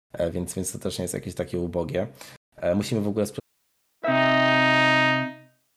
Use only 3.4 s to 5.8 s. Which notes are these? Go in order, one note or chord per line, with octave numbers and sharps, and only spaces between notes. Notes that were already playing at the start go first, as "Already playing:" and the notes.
C3 D#4 E5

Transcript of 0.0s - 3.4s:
Więc, więc to też nie jest jakieś takie ubogie. E, musimy w ogóle